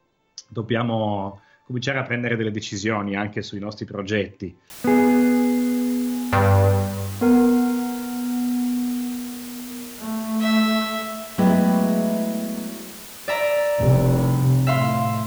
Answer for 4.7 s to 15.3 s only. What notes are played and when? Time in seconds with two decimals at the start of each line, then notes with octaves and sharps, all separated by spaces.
4.84 B3 G#4
6.33 G2
7.21 B3 A#4 F#5
9.98 A3
10.40 E5
11.38 F#3 G#3 A3 B3 E4 G4
13.28 D5 E5 A#5
13.79 F1 C2 C3
14.67 A2 E5 F5 C6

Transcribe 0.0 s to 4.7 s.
dobbiamo cominciare a prendere delle decisioni anche sui nostri progetti.